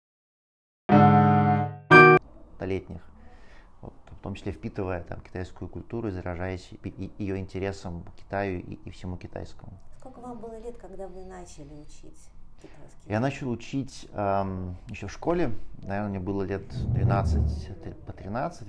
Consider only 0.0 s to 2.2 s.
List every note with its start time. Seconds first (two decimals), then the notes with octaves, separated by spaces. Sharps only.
0.89 G#2 D3
1.90 B2 D#3 F#4 D6 G6 D7